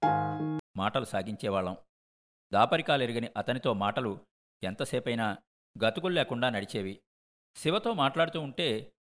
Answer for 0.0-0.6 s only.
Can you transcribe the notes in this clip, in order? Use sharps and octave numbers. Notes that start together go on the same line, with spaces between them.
G#2 D#3 F5 G#5
D#3